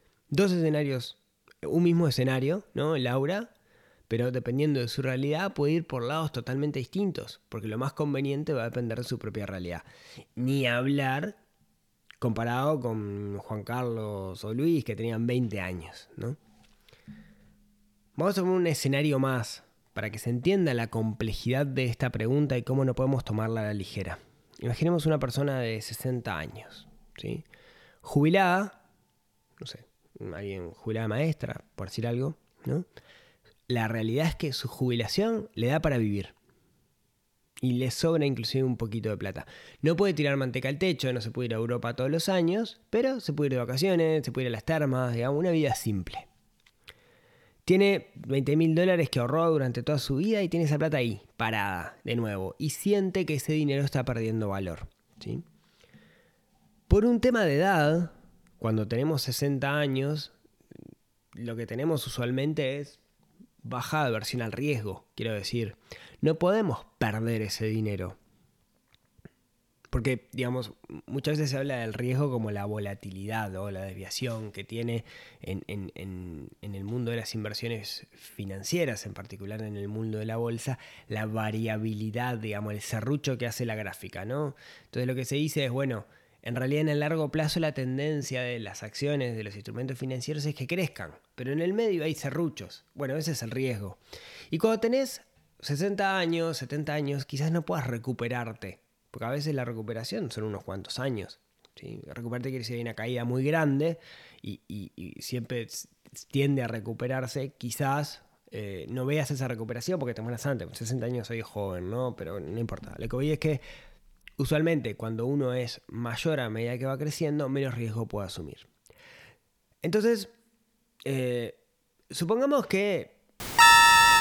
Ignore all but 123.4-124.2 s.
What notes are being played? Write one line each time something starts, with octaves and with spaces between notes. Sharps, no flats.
A#5 E6 A6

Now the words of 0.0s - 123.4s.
dos escenarios, un mismo escenario, ¿no? Laura pero dependiendo de su realidad puede ir por lados totalmente distintos, porque lo más conveniente va a depender de su propia realidad. Ni hablar comparado con Juan Carlos o Luis, que tenían 20 años, ¿no? Vamos a poner un escenario más para que se entienda la complejidad de esta pregunta y cómo no podemos tomarla a la ligera. Imaginemos una persona de 60 años, ¿sí? Jubilada, no sé, alguien jubilada maestra, por decir algo, ¿no? La realidad es que su jubilación le da para vivir. Y le sobra inclusive un poquito de plata. No puede tirar manteca al techo, no se puede ir a Europa todos los años, pero se puede ir de vacaciones, se puede ir a las termas, digamos, una vida simple. Tiene 20 mil dólares que ahorró durante toda su vida y tiene esa plata ahí, parada, de nuevo, y siente que ese dinero está perdiendo valor. ¿sí? Por un tema de edad, cuando tenemos 60 años, lo que tenemos usualmente es baja aversión al riesgo, quiero decir. No podemos perder ese dinero. Porque, digamos, muchas veces se habla del riesgo como la volatilidad o la desviación que tiene en, en, en, en, el mundo de las inversiones financieras, en particular en el mundo de la bolsa, la variabilidad, digamos, el serrucho que hace la gráfica, ¿no? Entonces lo que se dice es, bueno, en realidad en el largo plazo la tendencia de las acciones, de los instrumentos financieros es que crezcan, pero en el medio hay serruchos. Bueno, ese es el riesgo. Y cuando tenés 60 años, 70 años, quizás no puedas recuperarte porque a veces la recuperación son unos cuantos años. ¿sí? Recuperarte quiere decir hay una caída muy grande y, siempre tiende a recuperarse. Quizás eh, no veas esa recuperación porque te mueras antes. Con 60 años soy joven, ¿no? Pero no importa. Lo que voy es que usualmente cuando uno es mayor a medida que va creciendo, menos riesgo puede asumir. Entonces, eh, supongamos que,